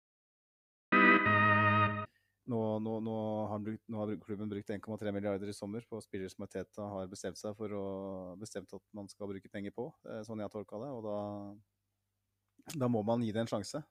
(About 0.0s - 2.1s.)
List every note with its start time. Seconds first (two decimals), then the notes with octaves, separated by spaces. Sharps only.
0.92 G3 B3 D#4 E4 B5 D#6
1.25 G#2 D#5 A#5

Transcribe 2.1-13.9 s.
nå, nå, nå, har brukt, nå har klubben brukt 1,3 milliarder i sommer på spillere som Teta har bestemt seg for å bestemt at man skal bruke penger på, eh, sånn jeg har tolka det. Og da, da må man gi det en sjanse.